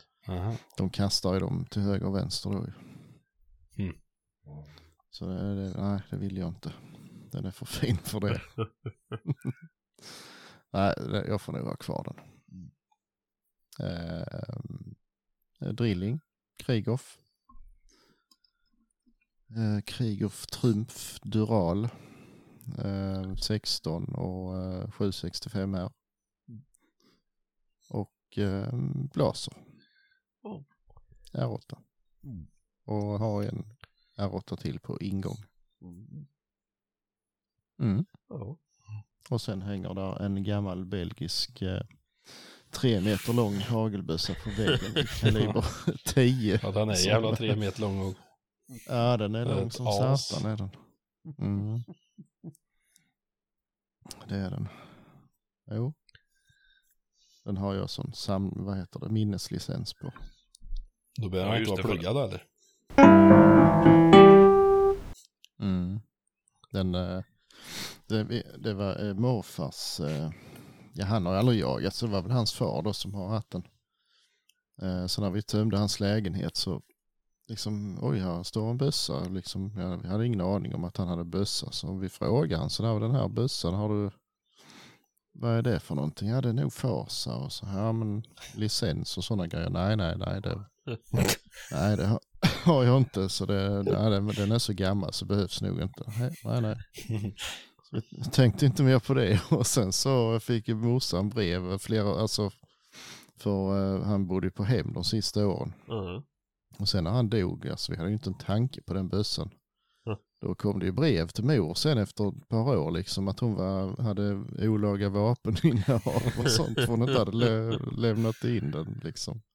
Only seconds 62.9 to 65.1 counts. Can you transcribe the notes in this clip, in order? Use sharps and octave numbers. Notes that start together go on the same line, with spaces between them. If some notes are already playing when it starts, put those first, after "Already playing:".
C#4
G2 E4
G#1
E3
E3
G3 G4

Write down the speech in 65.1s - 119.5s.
Mm. Den, eh, det, det var eh, morfars, eh, ja han har aldrig jagat så det var väl hans far då som har haft den. Eh, Så när vi tömde hans lägenhet så liksom, oj här står en bössa. Liksom, jag hade ingen aning om att han hade bössa. Så vi frågade han, så där, den här bössan har du, vad är det för någonting? Ja det är nog Fasa och så, ja men licens och sådana grejer. Nej, nej, nej, det, nej det har, har jag inte. Så det, nej, den, den är så gammal så behövs nog inte. Nej, nej. nej. Så jag tänkte inte mer på det. Och sen så fick morsan brev, flera, alltså, för eh, han bodde på hem de sista åren. Mm. Och sen när han dog, alltså vi hade ju inte en tanke på den bössan. Mm. Då kom det ju brev till mor sen efter ett par år liksom att hon var, hade olaga vapeninnehav och sånt. För hon inte hade lä lämnat in den liksom.